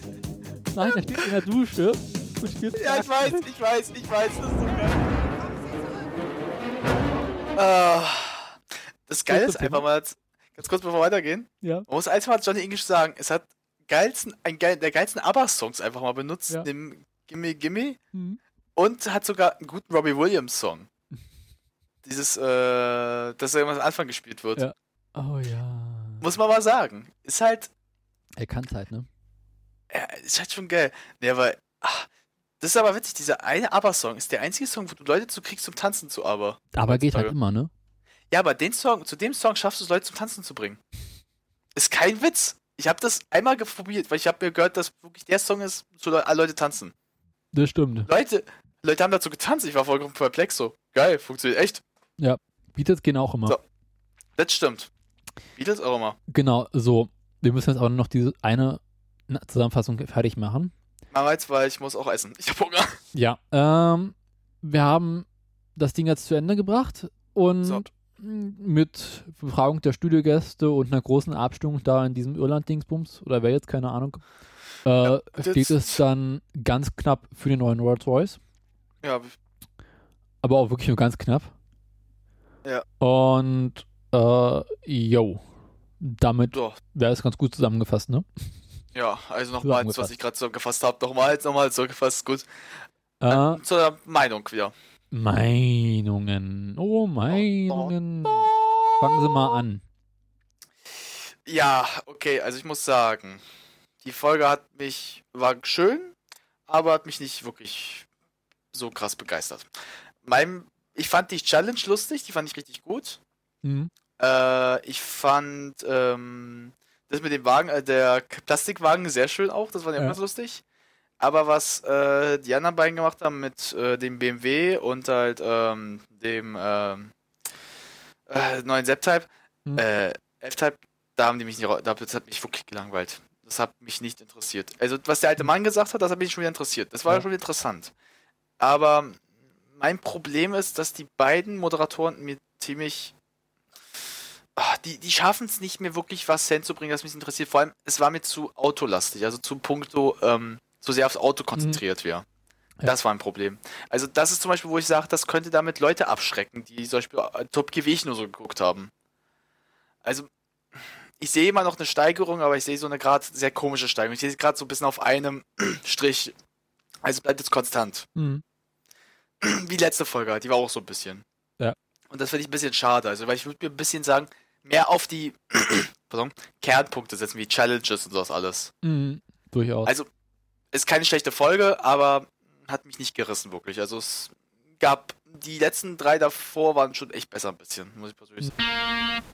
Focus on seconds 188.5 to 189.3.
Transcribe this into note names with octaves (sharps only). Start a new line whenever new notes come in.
A#3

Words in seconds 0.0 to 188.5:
Nein, er steht in der Dusche und spielt. Ja, ich weiß, ich weiß, ich weiß, das ist so geil. Ah, das Geile ist einfach mal, ganz kurz bevor wir weitergehen, Ja. man muss eins mal Johnny English sagen, es hat geilsten, ein geil, der geilsten ABBA-Songs einfach mal benutzt, Ja. dem Gimme Gimme Mhm. und hat sogar einen guten Robbie Williams-Song. Dieses, äh, das immer am Anfang gespielt wird. Ja. Oh ja. Muss man mal sagen. Ist halt, Er kann's halt, ne? ja, ist halt schon geil. Nee, aber, ach, das ist aber witzig, dieser eine ABBA-Song ist der einzige Song, wo du Leute zu kriegst zum Tanzen zu ABBA. Aber geht halt immer, ne? Ja, aber den Song, zu dem Song schaffst du es, Leute zum Tanzen zu bringen. Ist kein Witz. Ich habe das einmal probiert, weil ich habe mir gehört, dass wirklich der Song ist, so Le alle Leute tanzen. Das stimmt. Leute, Leute haben dazu getanzt, ich war vollkommen perplex so. Geil, funktioniert echt. Ja. Beatles gehen auch immer. So. Das stimmt. Beatles auch immer. Genau, so. Wir müssen jetzt auch noch diese eine Zusammenfassung fertig machen. Mach jetzt, weil ich muss auch essen. Ich hab Hunger. Ja, ähm, wir haben das Ding jetzt zu Ende gebracht und So. Mit Befragung der Studiogäste und einer großen Abstimmung da in diesem Irland-Dingsbums oder wer jetzt, keine Ahnung, äh, steht jetzt- es dann ganz knapp für den neuen Rolls Royce, Ja, aber auch wirklich nur ganz knapp. Ja. Und, äh, yo, damit so. wäre es ganz gut zusammengefasst, ne? Ja, also nochmal, Zusammengefasst. was ich gerade so gefasst habe. Nochmal, nochmal so gefasst. Gut. Äh, Zur Meinung wieder. Meinungen. Oh, Meinungen. Fangen Sie mal an. Ja, okay, also ich muss sagen, die Folge hat mich, war schön, aber hat mich nicht wirklich so krass begeistert. Mein, ich fand die Challenge lustig, die fand ich richtig gut. Mhm. Äh, ich fand ähm, das mit dem Wagen, äh, der Plastikwagen sehr schön auch, das war ja Ja. ganz lustig. Aber was äh, die anderen beiden gemacht haben mit äh, dem BMW und halt ähm, dem ähm, äh, neuen Zep-Type, Mhm. äh, F-Type, da haben die mich nicht, da- das hat mich wirklich gelangweilt. Das hat mich nicht interessiert. Also, was der alte Mann gesagt hat, das hat mich schon wieder interessiert. Das war Ja. schon interessant. Aber mein Problem ist, dass die beiden Moderatoren mir ziemlich. Ah, die, die schaffen es nicht mehr wirklich was hinzubringen, das mich interessiert. Vor allem, es war mir zu autolastig, also zu Punkto, ähm, zu sehr aufs Auto konzentriert wäre. Ja. Das war ein Problem. Also, das ist zum Beispiel, wo ich sage, das könnte damit Leute abschrecken, die zum Beispiel äh, Top ich nur so geguckt haben. Also, ich sehe immer noch eine Steigerung, aber ich sehe so eine gerade sehr komische Steigerung. Ich sehe gerade so ein bisschen auf einem Strich. Also bleibt jetzt konstant. Mhm. Wie letzte Folge halt, die war auch so ein bisschen. Ja. Und das finde ich ein bisschen schade. Also, weil ich würde mir ein bisschen sagen, mehr auf die pardon, Kernpunkte setzen, wie Challenges und sowas alles. Mhm. Durchaus. Also, ist keine schlechte Folge, aber hat mich nicht gerissen, wirklich. Also, es gab, die letzten drei davor waren schon echt besser ein bisschen, muss ich persönlich Mhm.